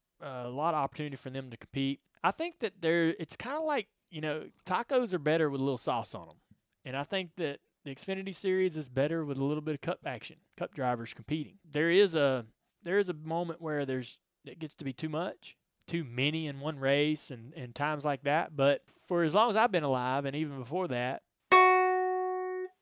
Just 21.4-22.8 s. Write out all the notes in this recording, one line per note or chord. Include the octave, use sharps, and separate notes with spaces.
F#4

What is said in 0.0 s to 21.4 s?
uh, a lot of opportunity for them to compete. I think that they're. It's kind of like you know, tacos are better with a little sauce on them, and I think that the Xfinity Series is better with a little bit of Cup action. Cup drivers competing. There is a there is a moment where there's it gets to be too much, too many in one race, and and times like that. But for as long as I've been alive, and even before that,